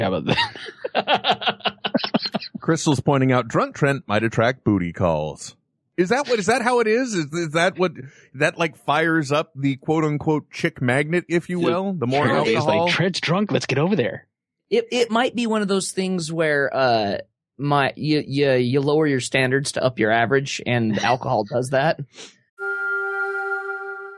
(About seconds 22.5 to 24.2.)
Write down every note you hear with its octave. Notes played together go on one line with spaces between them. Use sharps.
G4 F6